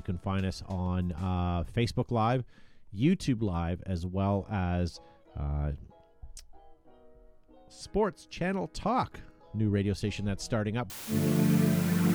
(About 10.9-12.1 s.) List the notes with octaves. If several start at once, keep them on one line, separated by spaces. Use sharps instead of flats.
G2 D3 F3 A3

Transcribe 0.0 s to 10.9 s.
You can find us on uh, Facebook Live, YouTube Live, as well as uh, Sports Channel Talk, new radio station that's starting up.